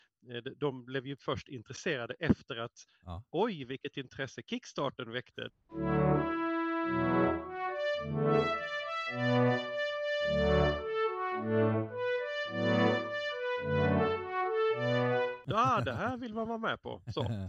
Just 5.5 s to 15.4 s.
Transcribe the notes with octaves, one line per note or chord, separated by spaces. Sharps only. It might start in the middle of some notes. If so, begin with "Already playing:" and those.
D2 D3 F#3 E4
E4
E2 B2 F#3
F#4
D5
E2 D3 A3
E5
D5
E5
B2 B3 D5
D5
D5
D5
D2 D3 F#3 A3
A4
F#4
A2 A3 D4
B4
D5
A2 F#3 B3 D5
D5
B4
F#2 D3 A3 B4
A4
F#4
A4
B2 B3 D5
B4